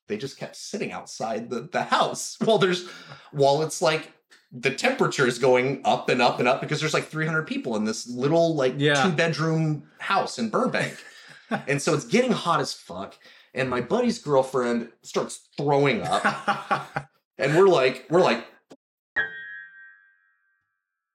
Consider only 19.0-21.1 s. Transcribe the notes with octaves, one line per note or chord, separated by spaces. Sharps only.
G6 G#6 A#6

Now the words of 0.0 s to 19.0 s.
They just kept sitting outside the, the house while there's while it's like the temperature is going up and up and up because there's like 300 people in this little like Yeah. two bedroom house in Burbank. and so it's getting hot as fuck. And my buddy's girlfriend starts throwing up and we're like we're like